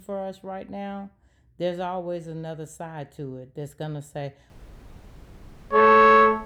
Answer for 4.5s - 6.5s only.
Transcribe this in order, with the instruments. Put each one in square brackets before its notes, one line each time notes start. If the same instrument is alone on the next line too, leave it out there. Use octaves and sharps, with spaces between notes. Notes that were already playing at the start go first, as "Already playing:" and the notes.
[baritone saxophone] A3 [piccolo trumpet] C#5